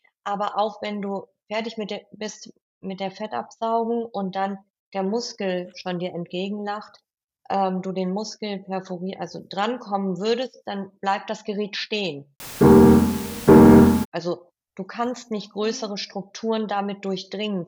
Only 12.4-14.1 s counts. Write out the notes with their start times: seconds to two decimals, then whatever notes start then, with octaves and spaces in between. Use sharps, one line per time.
12.61 F1 D#2 D#3 G3 A#3
13.48 F1 D#2 D#3 G3 A#3